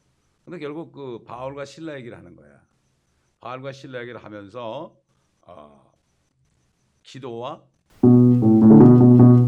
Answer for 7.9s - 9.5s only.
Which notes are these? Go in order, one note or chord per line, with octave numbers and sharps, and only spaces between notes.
B2
A2
A2
D3
B2
B2
B2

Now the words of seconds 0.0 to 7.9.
근데 결국 그 바울과 신라 얘기를 하는 거야. 바울과 신라 얘기를 하면서 어, 기도와